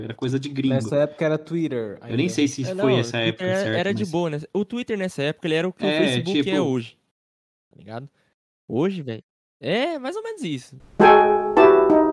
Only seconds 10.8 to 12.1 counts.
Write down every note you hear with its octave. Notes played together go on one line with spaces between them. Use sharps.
G#3 F#4 G#4 A4 G5 G#5
E4 F#4 G4 B4 A5
D#4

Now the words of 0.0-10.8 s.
Era coisa de gringo. Nessa época era Twitter. Eu nem ainda. sei se É, foi não, essa o época, era, certo? era de mas- boa, né? O Twitter nessa época, ele era o que o É, Facebook é tipo- hoje. Tá ligado? Hoje, velho. É, mais ou menos isso.